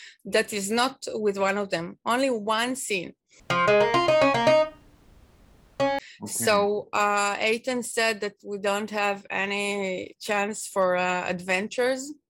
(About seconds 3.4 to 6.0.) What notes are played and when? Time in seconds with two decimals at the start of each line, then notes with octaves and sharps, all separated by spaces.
3.50 F3
3.68 G#3
3.80 A#3
3.94 F4
4.08 D#4
4.21 C#4
4.34 A#3
4.47 D#4
5.80 C#4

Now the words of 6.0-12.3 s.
okay. so uh Eitan said that we don't have any chance for uh, adventures